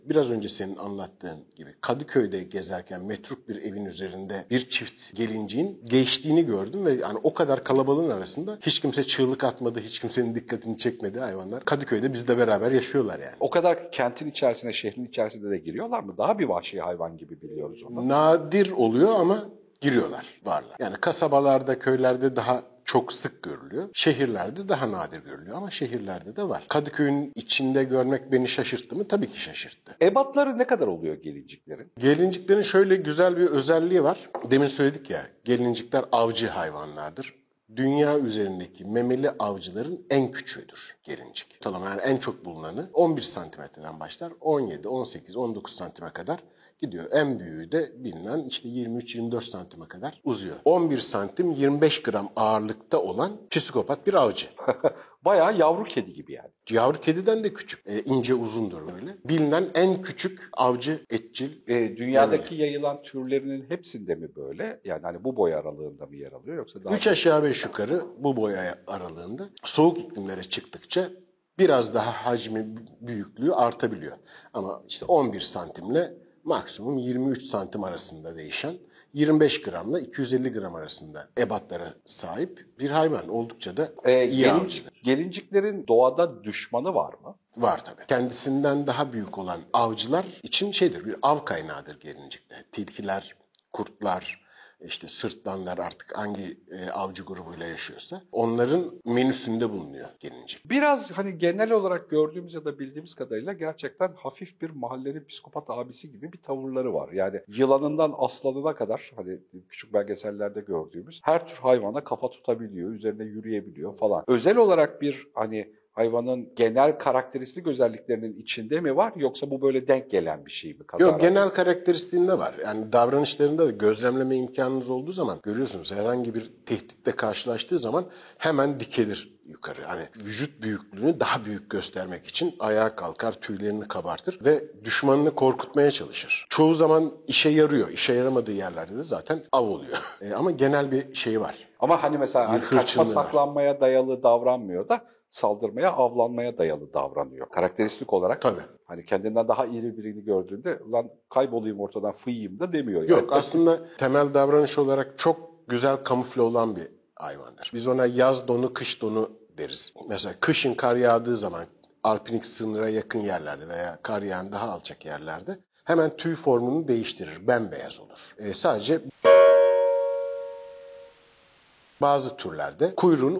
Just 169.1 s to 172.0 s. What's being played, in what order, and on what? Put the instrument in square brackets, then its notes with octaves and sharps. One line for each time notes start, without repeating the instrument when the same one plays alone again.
[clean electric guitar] A#4 C#5